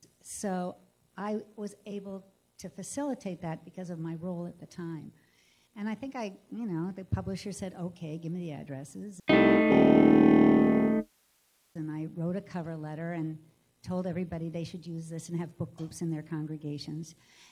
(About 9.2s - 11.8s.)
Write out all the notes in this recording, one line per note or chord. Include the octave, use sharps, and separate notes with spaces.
C2 A3 D#4
D#1